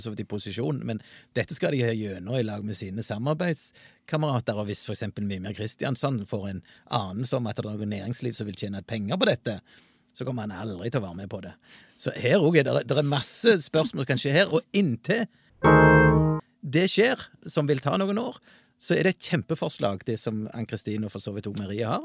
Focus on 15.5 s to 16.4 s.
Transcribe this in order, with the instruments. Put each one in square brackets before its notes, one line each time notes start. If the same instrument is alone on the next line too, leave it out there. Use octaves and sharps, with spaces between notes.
[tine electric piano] D2 A4 C#6 [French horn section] D#3 [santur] G#3 A#4 [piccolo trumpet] C5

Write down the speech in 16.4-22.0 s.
det skjer, som vil ta noen år, så er det et kjempeforslag, det som Ann-Kristin og for så vidt òg Marie har,